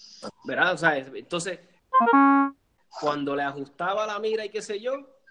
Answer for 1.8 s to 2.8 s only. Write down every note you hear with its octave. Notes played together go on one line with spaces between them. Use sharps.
C5
A#3
A#4
C#4